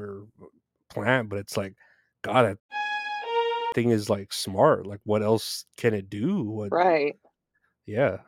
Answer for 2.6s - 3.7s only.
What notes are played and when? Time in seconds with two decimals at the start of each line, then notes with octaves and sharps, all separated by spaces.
2.73 G#5
3.25 A#4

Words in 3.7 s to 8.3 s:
thing is like smart like what else can it do what Right. yeah